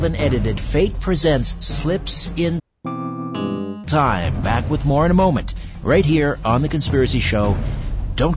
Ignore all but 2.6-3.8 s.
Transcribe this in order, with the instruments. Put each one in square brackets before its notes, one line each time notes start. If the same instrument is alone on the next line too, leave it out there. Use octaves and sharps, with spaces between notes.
[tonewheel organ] B2 B3 E4 [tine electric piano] E3 C4 D6
[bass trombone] G2 [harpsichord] G#3